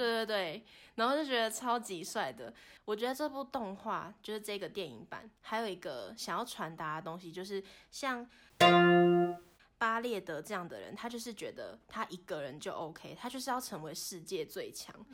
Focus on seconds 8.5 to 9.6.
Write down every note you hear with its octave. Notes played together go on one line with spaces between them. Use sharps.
F3 F4 F5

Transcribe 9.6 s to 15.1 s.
巴列德这样的人，他就是觉得他一个人就 OK，他就是要成为世界最强，